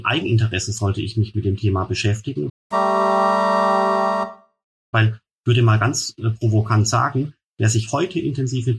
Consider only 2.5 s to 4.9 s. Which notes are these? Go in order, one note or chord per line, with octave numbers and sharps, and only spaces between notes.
G3 A3 G4 A#5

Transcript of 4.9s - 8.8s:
weil ich würde mal ganz äh, provokant sagen, wer sich heute intensiv mit